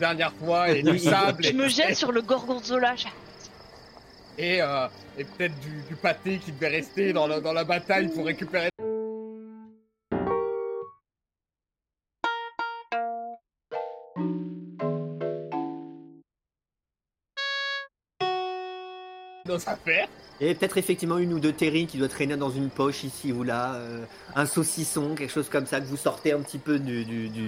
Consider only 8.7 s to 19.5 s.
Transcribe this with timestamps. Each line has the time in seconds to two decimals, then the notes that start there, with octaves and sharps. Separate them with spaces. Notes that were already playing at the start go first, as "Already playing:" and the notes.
8.79 A3 A4
10.12 B1 F2 G4
10.27 G4 A#4 C#6
12.24 A#4
12.59 A#4
12.92 A#3
13.72 A#4 B4 D#5 F5 G5 A5
14.16 F3 D4 D#4 F#4
14.79 D#3 B3 G#4 D5 E5 C6
15.21 F4 G#4 B4 D5 E5
15.52 C#4 E4 F#5 A5
17.37 C#5
18.21 F#4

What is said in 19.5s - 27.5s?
nos affaires. Et peut-être effectivement une ou deux terrines qui doit traîner dans une poche ici ou là, euh, un saucisson, quelque chose comme ça que vous sortez un petit peu du, du- du-